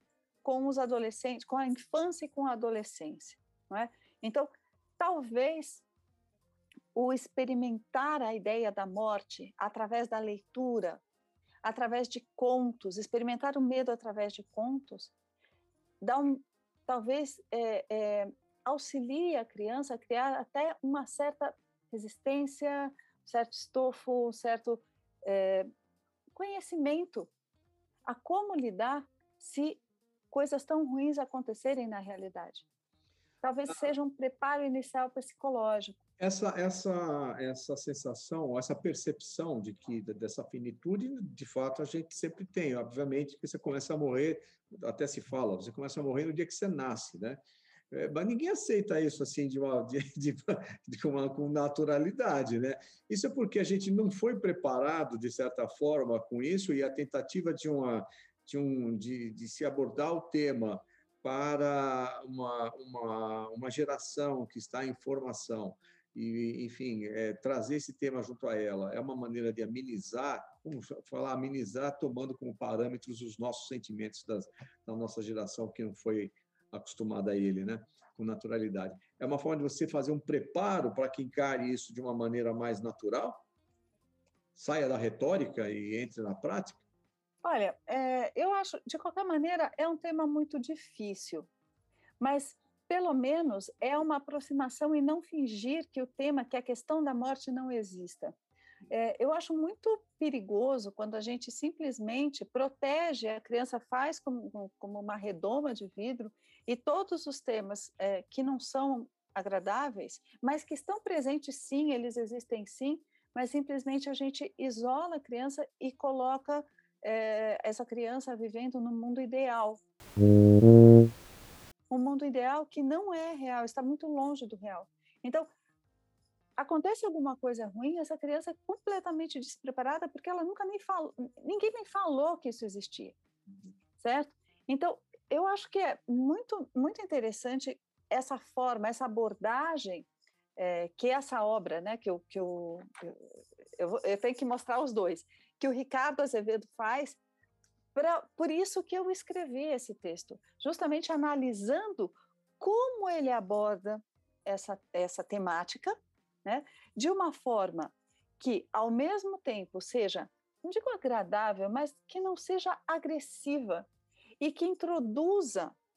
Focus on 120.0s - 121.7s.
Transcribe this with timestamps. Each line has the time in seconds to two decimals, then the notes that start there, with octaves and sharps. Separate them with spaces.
120.18 G#2
120.62 A#2